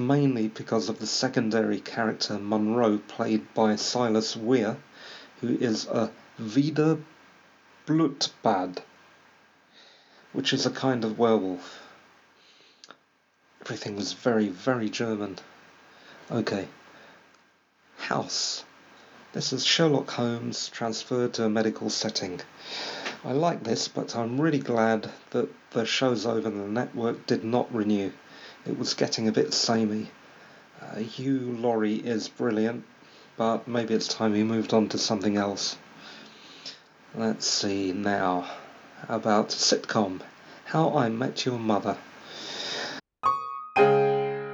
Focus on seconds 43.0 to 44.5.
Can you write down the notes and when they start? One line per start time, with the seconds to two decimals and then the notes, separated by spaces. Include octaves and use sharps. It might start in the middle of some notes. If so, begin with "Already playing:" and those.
43.23 C#6 D#6
43.76 C#3 G#3 G#4 G5 D#7